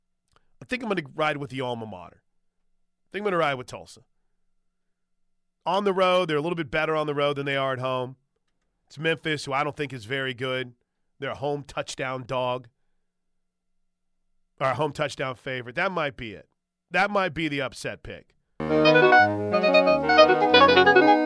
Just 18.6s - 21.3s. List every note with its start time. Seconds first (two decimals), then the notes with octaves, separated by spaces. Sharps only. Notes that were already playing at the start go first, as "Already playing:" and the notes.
Already playing: D#2
18.69 D#3
18.85 B3 D#5
18.94 B4
19.02 D#4 F#4
19.10 F#5
19.19 G#2
19.35 G#3
19.52 F#3 D#5
19.63 D#5
19.69 C#4
19.74 D#5
19.85 D#2 D#5
20.02 D#3
20.09 F#5
20.18 B3 D#5
20.29 F#4
20.35 D#4
20.40 G#4
20.51 F#2 B4
20.60 C#5
20.68 C#3 B4
20.76 F#4
20.84 B3 G#4
20.96 F#4
21.01 D#4
21.07 G#4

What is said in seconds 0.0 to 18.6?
I think I'm going to ride with the alma mater. I think I'm going to ride with Tulsa. On the road, they're a little bit better on the road than they are at home. It's Memphis, who I don't think is very good. They're a home touchdown dog, a home touchdown favorite. That might be it. That might be the upset pick.